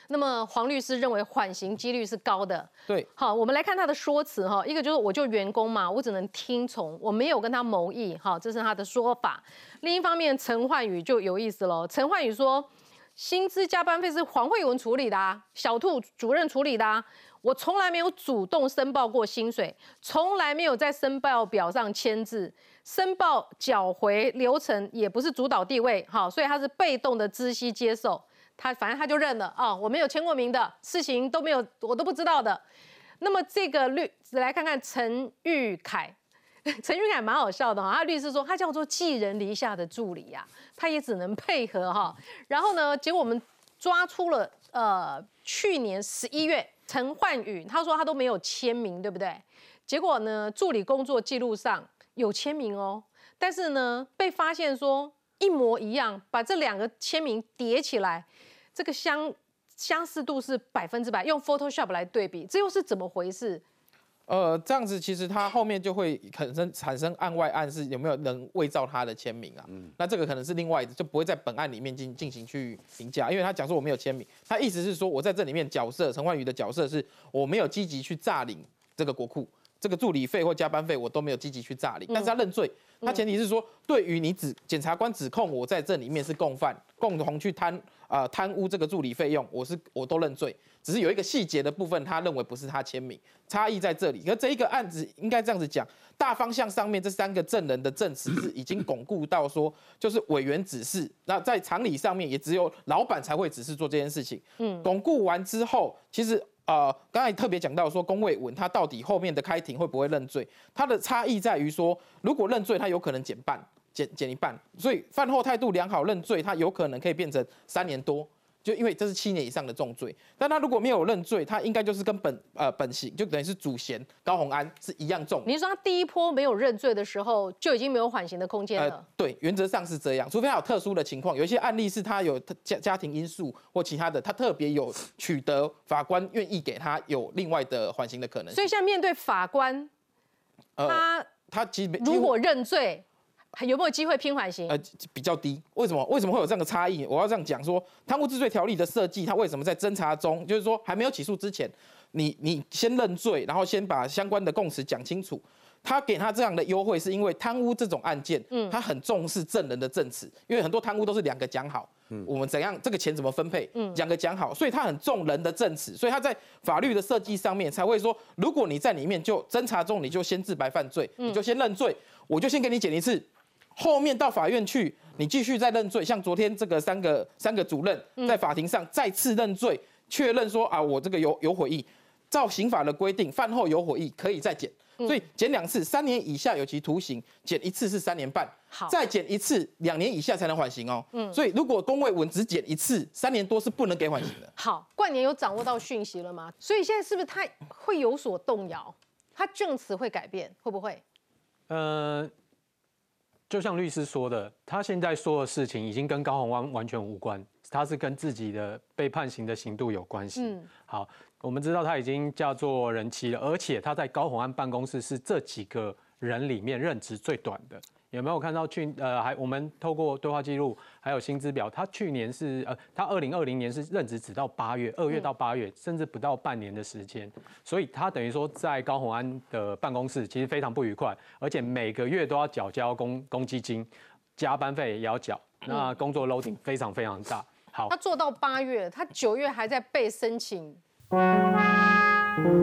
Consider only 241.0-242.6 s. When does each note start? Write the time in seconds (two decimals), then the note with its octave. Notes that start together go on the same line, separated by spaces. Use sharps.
241.12 F#3 F#4
241.33 G#3
241.53 G#4
242.37 D#3
242.45 F3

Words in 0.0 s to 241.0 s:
那么黄律师认为缓刑几率是高的。对，好，我们来看他的说辞哈。一个就是我就员工嘛，我只能听从，我没有跟他谋议。哈，这是他的说法。另一方面，陈焕宇就有意思喽。陈焕宇说，薪资加班费是黄慧文处理的，啊，小兔主任处理的。我从来没有主动申报过薪水，从来没有在申报表上签字，申报缴回流程也不是主导地位，好，所以他是被动的知悉接受，他反正他就认了啊，我没有签过名的事情都没有，我都不知道的。那么这个律来看看陈玉凯，陈玉凯蛮好笑的哈，他律师说他叫做寄人篱下的助理呀，他也只能配合哈。然后呢，结果我们抓出了呃去年十一月。陈焕宇他说他都没有签名，对不对？结果呢，助理工作记录上有签名哦，但是呢，被发现说一模一样，把这两个签名叠起来，这个相 相似度是百分之百，用 Photoshop 来对比，这又是怎么回事？呃，这样子其实他后面就会产生产生案外案，是有没有能伪造他的签名啊？嗯，那这个可能是另外的，就不会在本案里面进进行去评价，因为他讲说我没有签名，他意思是说我在这里面角色陈焕宇的角色是我没有积极去诈领这个国库，这个助理费或加班费我都没有积极去诈领，但是他认罪。他前提是说，对于你指检察官指控我在这里面是共犯，共同去贪啊贪污这个助理费用，我是我都认罪，只是有一个细节的部分，他认为不是他签名，差异在这里。可这一个案子应该这样子讲，大方向上面这三个证人的证词是已经巩固到说，就是委员指示，那在常理上面也只有老板才会指示做这件事情。嗯，巩固完之后，其实。呃，刚才特别讲到说，龚卫文他到底后面的开庭会不会认罪？他的差异在于说，如果认罪，他有可能减半，减减一半，所以饭后态度良好认罪，他有可能可以变成三年多。就因为这是七年以上的重罪，但他如果没有认罪，他应该就是跟本呃本刑就等于是主嫌高洪安是一样重。你说他第一波没有认罪的时候就已经没有缓刑的空间了？对，原则上是这样，除非他有特殊的情况，有一些案例是他有家家庭因素或其他的，他特别有取得法官愿意给他有另外的缓刑的可能。所以现在面对法官，他他其实如果认罪。有没有机会拼缓刑？呃，比较低。为什么？为什么会有这样的差异？我要这样讲说，贪污治罪条例的设计，它为什么在侦查中，就是说还没有起诉之前，你你先认罪，然后先把相关的供词讲清楚。他给他这样的优惠，是因为贪污这种案件，嗯，他很重视证人的证词，因为很多贪污都是两个讲好，嗯，我们怎样这个钱怎么分配，嗯，两个讲好，所以他很重人的证词，所以他在法律的设计上面才会说，如果你在里面就侦查中你就先自白犯罪，你就先认罪，我就先给你减一次。后面到法院去，你继续再认罪。像昨天这个三个三个主任在法庭上再次认罪，确认说啊，我这个有有悔意。照刑法的规定，饭后有悔意可以再减，所以减两次，三年以下有期徒刑，减一次是三年半，好，再减一次两年以下才能缓刑哦。嗯，所以如果公卫文只减一次，三年多是不能给缓刑的。好，冠年有掌握到讯息了吗？所以现在是不是他会有所动摇？他证词会改变，会不会？呃。就像律师说的，他现在说的事情已经跟高洪安完全无关，他是跟自己的被判刑的刑度有关系。嗯，好，我们知道他已经叫做人妻了，而且他在高洪安办公室是这几个人里面任职最短的，有没有看到去呃还我们透过对话记录还有薪资表，他去年是呃他二零二零年是任职只到八月，二月到八月，甚至不到半年的时间，所以他等于说在高鸿安的办公室其实非常不愉快，而且每个月都要缴交公公积金，加班费也要缴，那工作 loading 非常非常大。好他，做到八月，他九月还在被申请